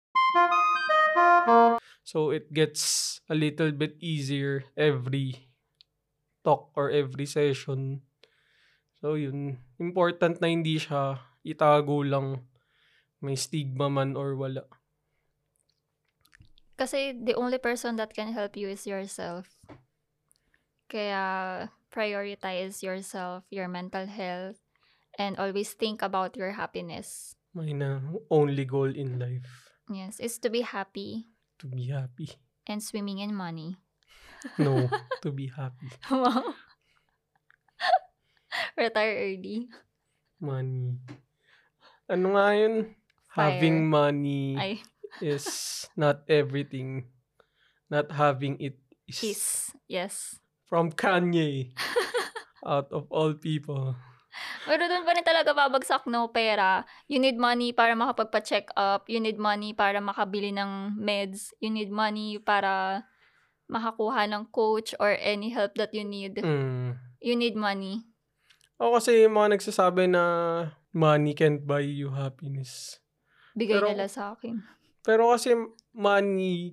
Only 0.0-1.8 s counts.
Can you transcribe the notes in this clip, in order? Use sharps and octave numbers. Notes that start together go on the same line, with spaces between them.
C6
F4
D#6
G6
D#5
F4
A#3